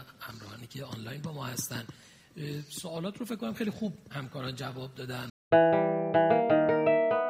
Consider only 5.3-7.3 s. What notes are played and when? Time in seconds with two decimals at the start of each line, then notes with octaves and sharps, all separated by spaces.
5.52 E3
5.73 G3
6.14 E3
6.30 A#3
6.50 D#3
6.69 A#4
6.86 E5
7.11 B3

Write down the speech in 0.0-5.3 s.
همراهانی که آنلاین با ما هستن. سوالات رو فکر کنم خیلی خوب همکاران جواب دادن.